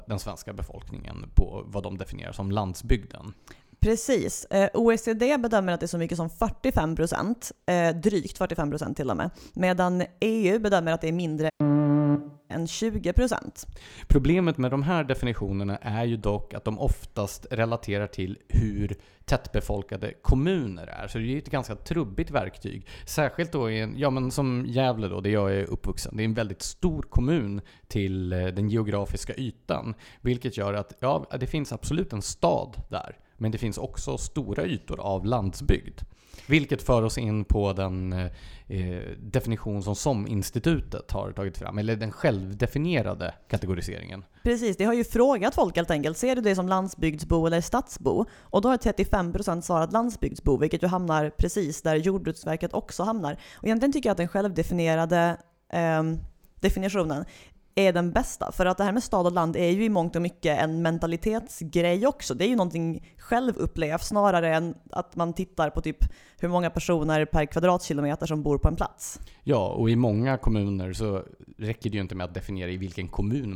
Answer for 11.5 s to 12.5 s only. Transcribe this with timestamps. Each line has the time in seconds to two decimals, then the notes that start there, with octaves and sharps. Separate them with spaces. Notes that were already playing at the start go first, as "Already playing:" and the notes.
11.60 D3